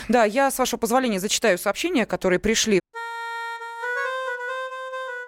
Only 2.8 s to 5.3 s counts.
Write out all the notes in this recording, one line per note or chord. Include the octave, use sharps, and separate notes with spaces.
A#4
A#4
B4
C#5
C5
B4
B4
C5
C5
C5
B4